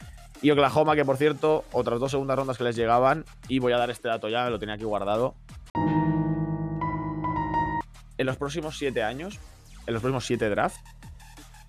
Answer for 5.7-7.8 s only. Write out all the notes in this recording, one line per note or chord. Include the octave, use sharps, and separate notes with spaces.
G#1 G#2 E3 A#5
B5
B5
A#5
A#5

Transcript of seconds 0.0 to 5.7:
Y Oklahoma, que por cierto, otras dos segundas rondas que les llegaban, y voy a dar este dato ya, lo tenía aquí guardado.